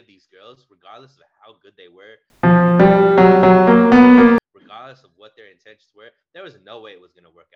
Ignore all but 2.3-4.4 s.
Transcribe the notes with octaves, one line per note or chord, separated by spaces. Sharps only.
F3
G3
F#3
F#3
A#3
B3
A#3